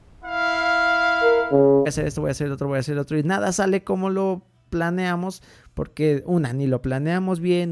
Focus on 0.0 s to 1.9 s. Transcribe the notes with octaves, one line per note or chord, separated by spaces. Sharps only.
E4 F5
A#4
C#3